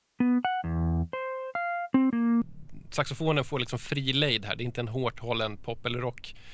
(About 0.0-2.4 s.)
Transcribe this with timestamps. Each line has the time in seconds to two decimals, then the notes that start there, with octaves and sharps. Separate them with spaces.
0.20 B3
0.45 F#5
0.64 E2
1.13 C5
1.55 F5
1.94 C4
2.13 A#3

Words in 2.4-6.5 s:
saxofonen får liksom fri lejd här. Det är inte en hårt hållen pop eller rock